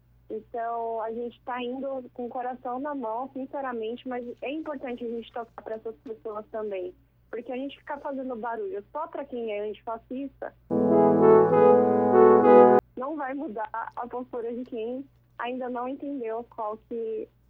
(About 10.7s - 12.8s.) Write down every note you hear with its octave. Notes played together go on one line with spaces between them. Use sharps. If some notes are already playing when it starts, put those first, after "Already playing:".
Already playing: A2 E3 G#3 B3
E4 G#4
F#4 A4
A2 G#3 B3 G#4 B4
F#4 A4
B2 G#3 B3 G#4 B4